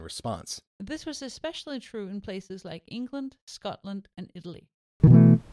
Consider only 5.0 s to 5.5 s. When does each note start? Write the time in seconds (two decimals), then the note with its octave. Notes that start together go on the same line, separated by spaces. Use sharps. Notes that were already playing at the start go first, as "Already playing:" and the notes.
5.03 D#3
5.07 B2
5.10 E3
5.14 A3